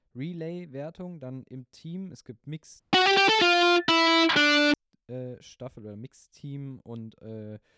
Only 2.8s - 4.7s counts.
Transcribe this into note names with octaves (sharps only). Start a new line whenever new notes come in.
F#4
G4
G4
A4
F4
E4
D4